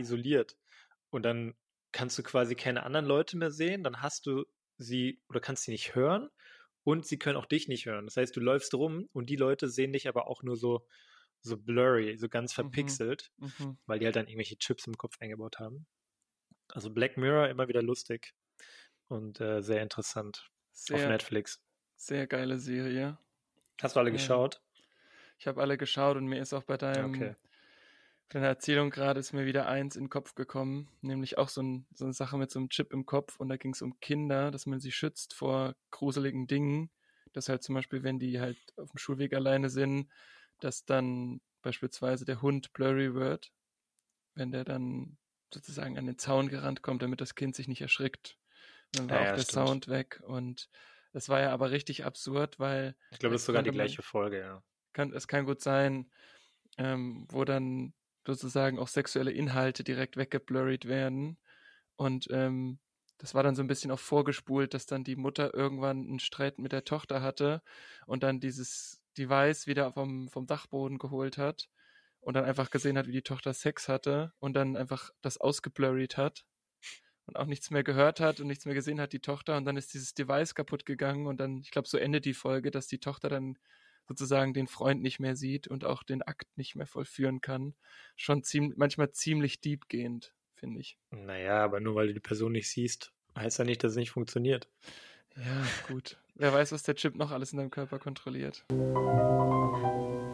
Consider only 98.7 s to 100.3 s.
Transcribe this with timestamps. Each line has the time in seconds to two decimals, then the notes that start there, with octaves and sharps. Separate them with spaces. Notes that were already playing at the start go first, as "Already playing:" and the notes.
Already playing: C2 C3 G3
98.80 C4
98.95 G3 B5
99.07 F5
99.12 C2
99.18 D#5
99.28 C3 F5
99.39 B5
99.45 C4
99.51 C6
99.62 B2 C6
99.73 B5
99.78 B2
99.84 G5
99.96 B3
100.12 B3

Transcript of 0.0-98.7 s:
isoliert. Und dann kannst du quasi keine anderen Leute mehr sehen, dann hast du sie oder kannst sie nicht hören und sie können auch dich nicht hören. Das heißt, du läufst rum und die Leute sehen dich aber auch nur so, so blurry, so ganz mhm. verpixelt, mhm. weil die halt dann irgendwelche Chips im Kopf eingebaut haben. Also Black Mirror immer wieder lustig und äh, sehr interessant sehr, auf Netflix. Sehr geile Serie. Hast du alle ja. geschaut? Ich habe alle geschaut und mir ist auch bei deinem okay. deiner Erzählung gerade ist mir wieder eins in den Kopf gekommen, nämlich auch so, ein, so eine Sache mit so einem Chip im Kopf und da ging es um Kinder, dass man sie schützt vor gruseligen Dingen. Dass halt zum Beispiel, wenn die halt auf dem Schulweg alleine sind, dass dann beispielsweise der Hund blurry wird, wenn der dann sozusagen an den Zaun gerannt kommt, damit das Kind sich nicht erschrickt. Und dann war ja, auch ja, der stimmt. Sound weg und das war ja aber richtig absurd, weil. Ich glaube, das ist sogar die gleiche Folge, ja kann, es kann gut sein, ähm, wo dann sozusagen auch sexuelle Inhalte direkt weggeblurried werden. Und ähm, das war dann so ein bisschen auch vorgespult, dass dann die Mutter irgendwann einen Streit mit der Tochter hatte und dann dieses Device wieder vom, vom Dachboden geholt hat und dann einfach gesehen hat, wie die Tochter Sex hatte und dann einfach das ausgeblurried hat und auch nichts mehr gehört hat und nichts mehr gesehen hat, die Tochter. Und dann ist dieses Device kaputt gegangen und dann, ich glaube, so endet die Folge, dass die Tochter dann sozusagen den Freund nicht mehr sieht und auch den Akt nicht mehr vollführen kann. Schon ziemlich, manchmal ziemlich deepgehend, finde ich. Naja, aber nur weil du die Person nicht siehst, heißt ja nicht, dass es nicht funktioniert. Ja, gut. Wer weiß, was der Chip noch alles in deinem Körper kontrolliert.